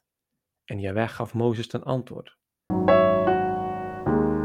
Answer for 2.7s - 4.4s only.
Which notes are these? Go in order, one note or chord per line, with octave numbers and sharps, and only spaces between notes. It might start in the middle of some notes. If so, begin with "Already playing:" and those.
Already playing: G#1 F#2 D#3 F#3
C#5 E5
F#4
D#2 D#3 G#3